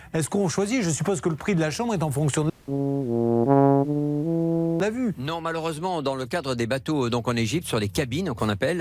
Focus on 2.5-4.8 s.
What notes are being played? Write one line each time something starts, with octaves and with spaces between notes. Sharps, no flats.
C#3
A#2
C#3
D3
E3